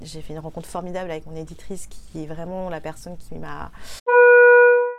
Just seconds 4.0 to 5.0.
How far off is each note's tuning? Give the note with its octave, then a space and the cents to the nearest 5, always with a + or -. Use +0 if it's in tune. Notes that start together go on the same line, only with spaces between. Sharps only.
B4 -30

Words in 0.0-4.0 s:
J'ai fait une rencontre formidable avec mon éditrice qui est vraiment la personne qui m'a